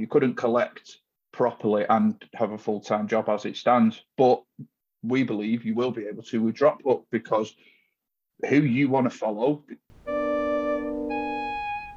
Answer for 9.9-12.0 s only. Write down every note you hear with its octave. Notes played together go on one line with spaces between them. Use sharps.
B3 D4 A#4 D5
G#5